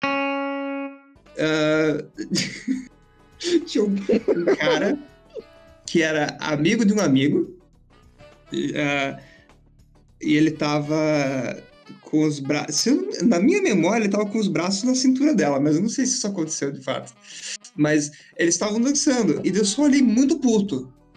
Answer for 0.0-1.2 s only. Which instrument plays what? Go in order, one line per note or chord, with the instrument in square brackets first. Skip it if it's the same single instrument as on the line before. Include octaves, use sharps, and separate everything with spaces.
[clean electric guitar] C#4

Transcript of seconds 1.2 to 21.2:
Uh, tinha um, cara que era amigo de um amigo. Uh, e ele estava com os braços. Na minha memória, ele estava com os braços na cintura dela, mas eu não sei se isso aconteceu de fato. Mas eles estavam dançando, e eu só olhei muito puto.